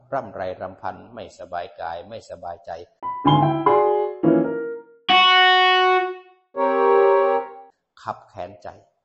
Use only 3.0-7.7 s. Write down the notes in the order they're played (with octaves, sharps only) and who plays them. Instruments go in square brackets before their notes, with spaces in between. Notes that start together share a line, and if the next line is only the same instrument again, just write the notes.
[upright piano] B5
G#1 D2 G#2 G#5 C6 G7
E4 G5
F#4 G#4 D5 C6
E3 F3 A#3 C#4 D#4 E4
A#4
[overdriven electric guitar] F#4
[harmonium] C4 G4 A#4 C#5